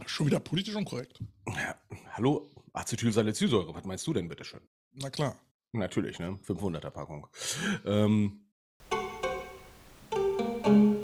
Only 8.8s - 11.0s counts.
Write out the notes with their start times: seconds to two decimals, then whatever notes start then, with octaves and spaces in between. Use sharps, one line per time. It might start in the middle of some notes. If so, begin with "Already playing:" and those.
8.92 F#4 A4 C6 C#6
9.23 F#4 C5 C#6
10.12 G4 A4
10.39 A#3
10.64 C#3 G#3 C#4 D4